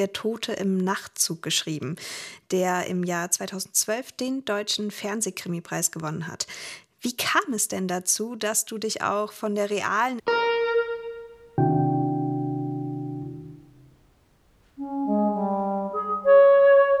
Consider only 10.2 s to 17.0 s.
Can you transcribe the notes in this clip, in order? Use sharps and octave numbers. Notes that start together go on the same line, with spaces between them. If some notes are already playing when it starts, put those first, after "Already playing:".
A#4
C3 D#3 D4 E4 F#4 G5
C#4
G#3
G3
G#4
C#5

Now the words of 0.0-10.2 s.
Der Tote im Nachtzug geschrieben, der im Jahr 2012 den deutschen Fernsehkrimipreis gewonnen hat. Wie kam es denn dazu, dass du dich auch von der realen